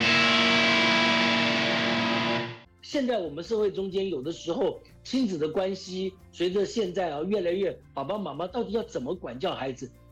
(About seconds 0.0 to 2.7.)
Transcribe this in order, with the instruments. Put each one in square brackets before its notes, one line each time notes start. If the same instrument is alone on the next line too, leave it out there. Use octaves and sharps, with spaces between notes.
[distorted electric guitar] A#2 E4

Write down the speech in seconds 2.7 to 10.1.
现在我们社会中间有的时候亲子的关系，随着现在啊越来越爸爸妈妈到底要怎么管教孩子，